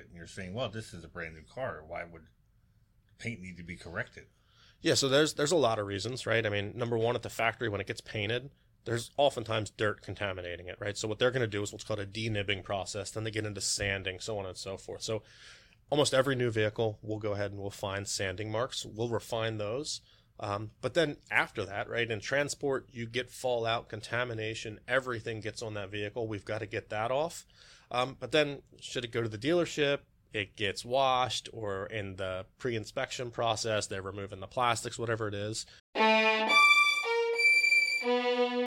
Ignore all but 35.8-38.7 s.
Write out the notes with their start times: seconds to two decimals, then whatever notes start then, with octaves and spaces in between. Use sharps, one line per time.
35.97 A3
36.53 D6
37.07 A#4
37.37 D7
38.05 B3